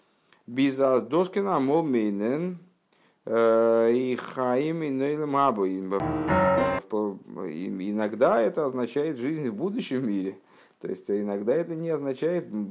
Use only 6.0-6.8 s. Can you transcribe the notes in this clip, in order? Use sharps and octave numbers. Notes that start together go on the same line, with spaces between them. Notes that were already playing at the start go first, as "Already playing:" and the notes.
Already playing: E1 D#2 D#3 E4 E5
F#1 F#2 F#3
C4 C5